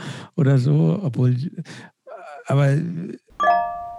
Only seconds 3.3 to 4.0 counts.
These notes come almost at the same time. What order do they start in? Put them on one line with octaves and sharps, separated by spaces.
D6 D#5 F5 A#5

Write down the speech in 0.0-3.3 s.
oder so, obwohl, aber